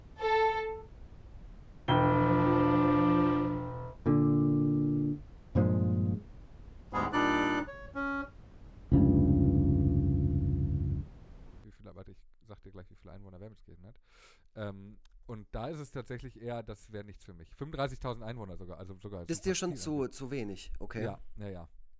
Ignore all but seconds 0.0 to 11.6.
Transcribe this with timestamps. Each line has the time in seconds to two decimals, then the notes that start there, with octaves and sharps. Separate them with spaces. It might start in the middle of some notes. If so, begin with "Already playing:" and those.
0.19 A4
1.88 E1 F3 D4 G5 G7
4.06 A#2 D3
5.55 G2 A#2 F3 G#3
6.93 D2 G#2 G3 G#3 B3 G#4
7.13 A#2 G3 D4 D#4 D5 F#6
7.67 C#5
7.95 C#4
8.92 F1 C#2 G2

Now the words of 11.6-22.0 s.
wie viele, warte, ich sag dir gleich, wie viele Einwohner Wermelskirchen hat. Ähm, und da ist es tatsächlich eher, das wäre nichts für mich. 35.000 Einwohner sogar, also sogar. Das ist dir schon zu, zu wenig, okay? Ja, ja, ja.